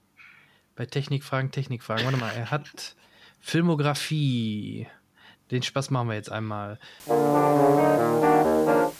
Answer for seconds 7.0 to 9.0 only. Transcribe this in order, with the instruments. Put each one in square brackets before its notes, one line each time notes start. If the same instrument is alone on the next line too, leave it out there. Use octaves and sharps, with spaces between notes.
[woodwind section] A#2 [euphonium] D3
[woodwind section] F3 A#3 D4 G4
C#3
F#3 A#3 D#4
[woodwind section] A#2 [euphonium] D#3
[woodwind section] G3 A#3 D4 F#4
D#2
C#3 F3 A#3 D4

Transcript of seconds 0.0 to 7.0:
bei Technikfragen, Technikfragen. Warte mal, er hat Filmografie. Den Spaß machen wir jetzt einmal.